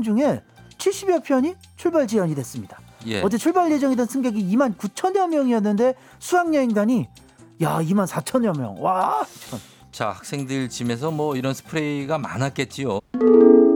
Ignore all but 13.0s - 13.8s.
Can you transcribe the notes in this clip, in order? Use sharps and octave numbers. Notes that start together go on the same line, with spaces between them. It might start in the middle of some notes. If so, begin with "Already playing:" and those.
B3
A4
G#4
E4
C#4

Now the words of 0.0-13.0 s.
중에 70여 편이 출발 지연이 됐습니다. 예. 어제 출발 예정이던 승객이 2만 9천여 명이었는데 수학여행단이 야 2만 4천여 명. 와 참. 자, 학생들 짐에서 뭐 이런 스프레이가 많았겠지요.